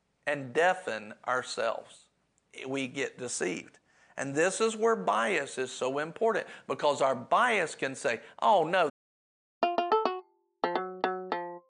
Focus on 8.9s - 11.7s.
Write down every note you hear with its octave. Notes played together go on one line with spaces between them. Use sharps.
F4
F4
A4
F#4
F3
F#3
F#3
F3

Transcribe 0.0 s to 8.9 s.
and deafen ourselves. We get deceived. And this is where bias is so important because our bias can say, oh, no,